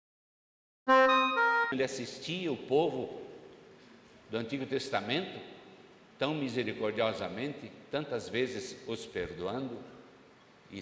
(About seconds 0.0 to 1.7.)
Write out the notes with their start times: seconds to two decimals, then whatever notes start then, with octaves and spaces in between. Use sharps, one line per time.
0.88 C4
1.08 D#6
1.36 A#4